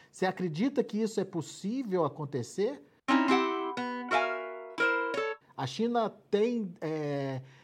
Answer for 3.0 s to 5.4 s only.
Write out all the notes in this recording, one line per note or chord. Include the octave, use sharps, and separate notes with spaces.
C4 C#4 D#4 E4
C4 E4 G4 F#5
B3
F#4 A#4 E5 F5 G#5
E4 A#4 C5
A4 C#5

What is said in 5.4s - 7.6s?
A China tem, é,